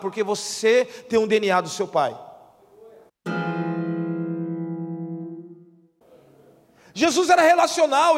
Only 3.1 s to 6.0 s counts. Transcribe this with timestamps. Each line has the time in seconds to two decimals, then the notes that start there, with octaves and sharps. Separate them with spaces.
3.26 E3 F3 G#3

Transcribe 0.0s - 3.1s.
porque você tem um DNA do seu pai.